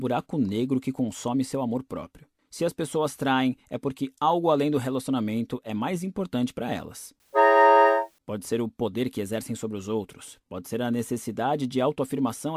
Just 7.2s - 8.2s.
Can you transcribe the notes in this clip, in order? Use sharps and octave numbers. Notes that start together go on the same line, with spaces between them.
E4 G#4 C#5 G5 A#5